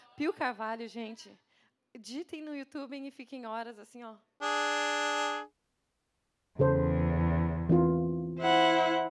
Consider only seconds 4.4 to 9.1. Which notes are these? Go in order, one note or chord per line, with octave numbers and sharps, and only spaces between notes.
D4 G#4
E2 C#3 A4 C5
E3 C4 F4
E4 C5 F#5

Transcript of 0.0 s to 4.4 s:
Pio Carvalho, gente, digitem no YouTube e fiquem horas assim, ó